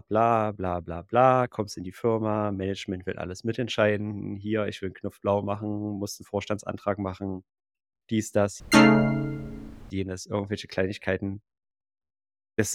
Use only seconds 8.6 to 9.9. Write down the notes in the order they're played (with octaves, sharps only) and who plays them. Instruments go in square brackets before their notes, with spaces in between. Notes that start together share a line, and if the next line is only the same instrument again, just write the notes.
[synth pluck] C#3 A3 D#4 F6 C7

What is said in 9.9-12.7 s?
jenes, irgendwelche Kleinigkeiten. Es